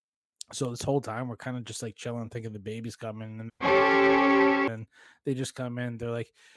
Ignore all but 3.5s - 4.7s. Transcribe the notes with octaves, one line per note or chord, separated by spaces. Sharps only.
C#4 G4 A4 C5 C#5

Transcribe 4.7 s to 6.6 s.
then they just come in. They're like,